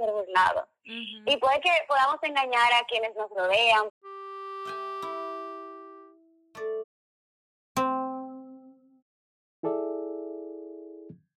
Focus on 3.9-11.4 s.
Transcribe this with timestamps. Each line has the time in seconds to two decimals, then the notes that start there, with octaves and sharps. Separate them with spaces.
4.04 G4
4.65 E5 G5 G#5
5.02 E4
6.55 A3 D5
7.76 C4
9.63 E4 G#4 A4 D5 E5